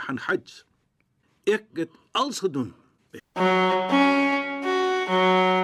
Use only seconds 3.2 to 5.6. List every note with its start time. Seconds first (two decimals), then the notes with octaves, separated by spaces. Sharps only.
3.37 F#3
3.90 C#4
4.64 F#4
5.09 F#3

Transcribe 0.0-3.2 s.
gaan Hajj, ek het alles gedoen. My